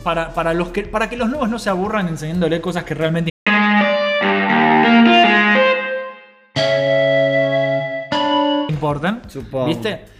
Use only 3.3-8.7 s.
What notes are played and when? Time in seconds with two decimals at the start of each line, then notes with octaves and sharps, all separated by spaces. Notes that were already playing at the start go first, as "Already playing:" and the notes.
3.47 G#3
3.81 D5
4.22 G2
4.49 D#2
4.84 A#3
5.07 F4
5.24 G#3
5.55 C5
6.56 C#3 C#4 E5
8.12 D4 C#5 B5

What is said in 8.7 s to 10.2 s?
importan. Supongo. ¿Viste?